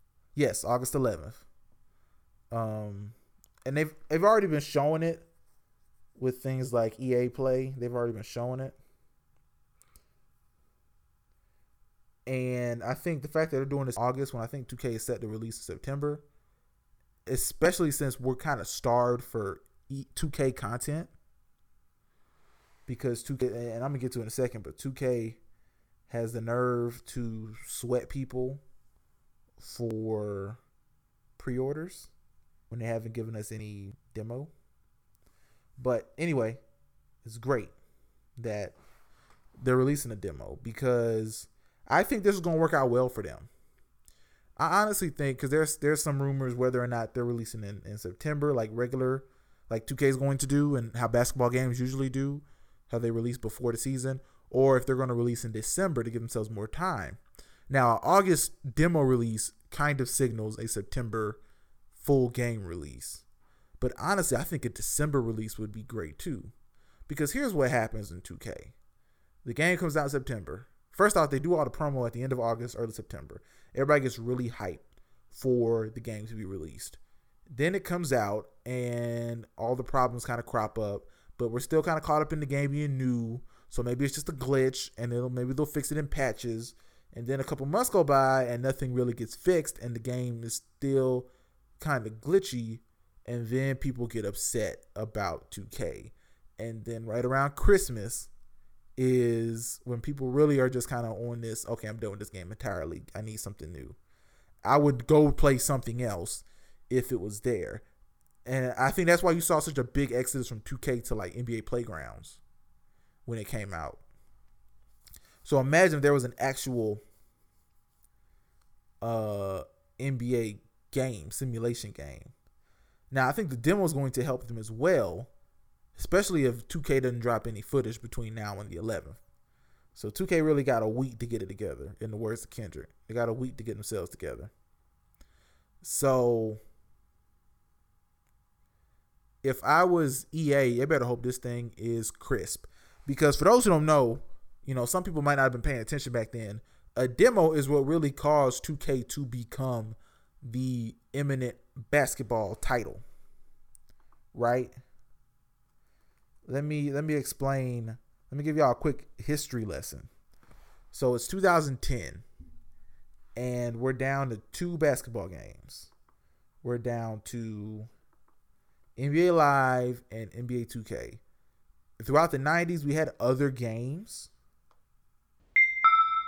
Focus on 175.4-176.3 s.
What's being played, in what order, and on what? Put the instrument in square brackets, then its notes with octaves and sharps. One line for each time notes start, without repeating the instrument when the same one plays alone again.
[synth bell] C7
E6